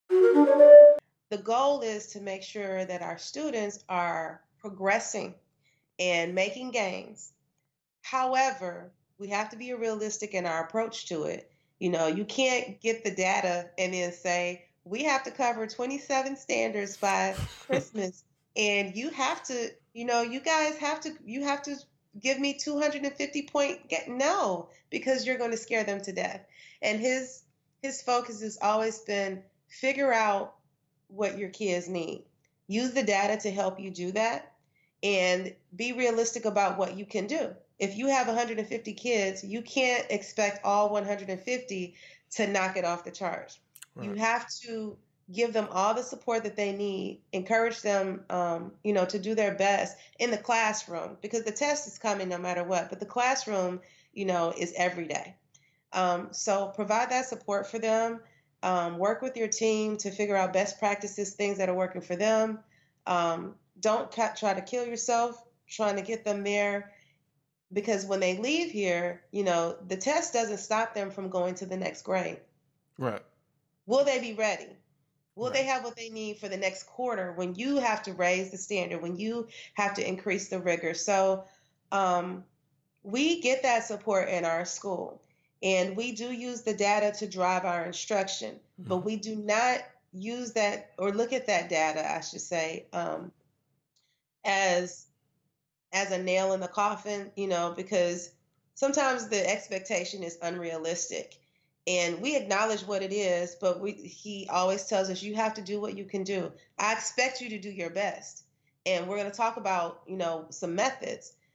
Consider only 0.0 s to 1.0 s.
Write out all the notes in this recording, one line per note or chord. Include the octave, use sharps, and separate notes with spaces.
F#4
A#4
D4
C#5
D5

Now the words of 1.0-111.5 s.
The goal is to make sure that our students are progressing and making gains. However, we have to be realistic in our approach to it. You know, you can't get the data and then say, we have to cover 27 standards by Christmas. and you have to, you know, you guys have to, you have to give me 250 point get no because you're going to scare them to death. And his his focus has always been figure out what your kids need. Use the data to help you do that and be realistic about what you can do. If you have 150 kids you can't expect all 150 to knock it off the charts right. you have to give them all the support that they need, encourage them, um, you know, to do their best in the classroom because the test is coming no matter what. But the classroom, you know, is every day. Um, so provide that support for them. Um, work with your team to figure out best practices, things that are working for them. Um, don't try to kill yourself trying to get them there because when they leave here, you know, the test doesn't stop them from going to the next grade. Right. Will they be ready? Will right. they have what they need for the next quarter when you have to raise the standard, when you have to increase the rigor? So um, we get that support in our school. And we do use the data to drive our instruction, mm-hmm. but we do not use that or look at that data, I should say, um, as as a nail in the coffin, you know, because sometimes the expectation is unrealistic and we acknowledge what it is but we, he always tells us you have to do what you can do. I expect you to do your best. And we're going to talk about you know some methods.